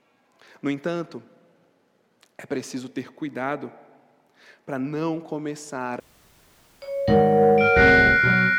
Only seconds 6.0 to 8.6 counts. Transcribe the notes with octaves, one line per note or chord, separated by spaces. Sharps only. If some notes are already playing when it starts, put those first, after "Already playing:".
C#5
G#2 D#3 G3 A#4 C#5 F#5
F6 D7
D1 C2 F#2 F#6 A#6 C7
B2 F#3